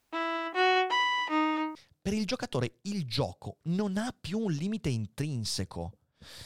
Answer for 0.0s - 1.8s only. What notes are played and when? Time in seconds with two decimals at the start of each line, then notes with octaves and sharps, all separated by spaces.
0.13 E4
0.55 F#4
0.90 B5
1.30 D#4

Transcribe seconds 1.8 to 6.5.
per il giocatore il gioco non ha più un limite intrinseco.